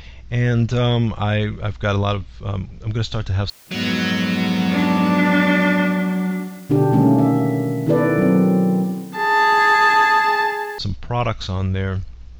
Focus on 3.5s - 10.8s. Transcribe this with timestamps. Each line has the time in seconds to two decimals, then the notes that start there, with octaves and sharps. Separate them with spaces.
3.72 F2 G#2 F#3 B3
4.71 D4
6.70 B2 D3 D4 G4
6.92 D#3 G3 A3 A#3 C#4
7.18 E5
7.86 D#3 B3 E4 A4 B4 D5
8.18 F#3 C4
9.18 G#4 A5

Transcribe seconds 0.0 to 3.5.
And um, I, I've got a lot of, um, I'm going to start to have